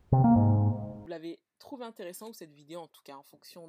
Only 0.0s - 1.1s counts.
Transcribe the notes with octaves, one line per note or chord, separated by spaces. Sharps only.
C3
A#3
G#2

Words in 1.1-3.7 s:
l'avez trouvé intéressant, ou cette vidéo en tout cas, en fonction